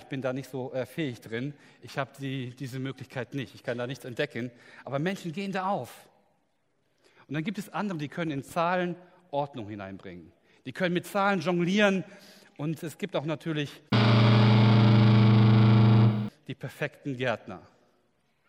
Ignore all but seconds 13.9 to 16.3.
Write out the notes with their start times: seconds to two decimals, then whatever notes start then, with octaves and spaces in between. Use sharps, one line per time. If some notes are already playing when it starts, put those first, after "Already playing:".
13.93 A#2 G#3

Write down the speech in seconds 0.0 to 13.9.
Ich bin da nicht so äh, fähig drin. Ich habe die, diese Möglichkeit nicht. Ich kann da nichts entdecken. Aber Menschen gehen da auf. Und dann gibt es andere, die können in Zahlen Ordnung hineinbringen. Die können mit Zahlen jonglieren. Und es gibt auch natürlich